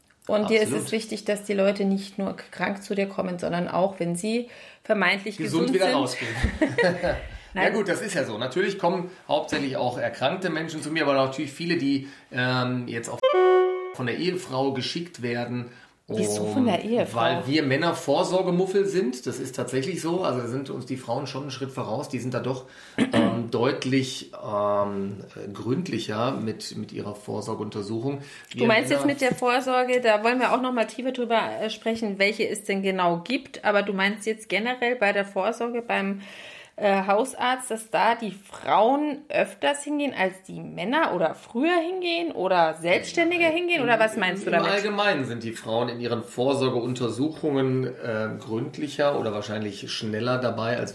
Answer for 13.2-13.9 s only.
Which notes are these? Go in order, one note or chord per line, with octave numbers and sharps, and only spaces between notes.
C5
D5
F#4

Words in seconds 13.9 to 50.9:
von der Ehefrau geschickt werden Wieso von der Ehefrau? Weil wir Männer Vorsorgemuffel sind. Das ist tatsächlich so. Also sind uns die Frauen schon einen Schritt voraus. Die sind da doch ähm, deutlich ähm, gründlicher mit, mit ihrer Vorsorgeuntersuchung. Wir du meinst Männer, jetzt mit der Vorsorge, da wollen wir auch noch mal tiefer drüber äh, sprechen, welche es denn genau gibt. Aber du meinst jetzt generell bei der Vorsorge beim äh, Hausarzt, dass da die Frauen öfters hingehen als die Männer oder früher hingehen oder selbstständiger hingehen oder was meinst du damit? Im Allgemeinen sind die Frauen in ihren Vorsorgeuntersuchungen äh, gründlicher oder wahrscheinlich schneller dabei als